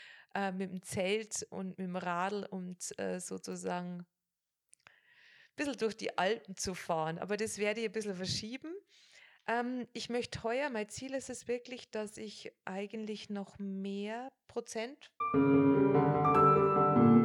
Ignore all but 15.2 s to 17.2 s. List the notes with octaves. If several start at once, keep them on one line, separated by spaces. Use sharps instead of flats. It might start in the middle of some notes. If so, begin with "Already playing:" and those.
Already playing: D6
C#3
C#3
G3
D3
D3
D6
G3 E6
G3
D3
A#2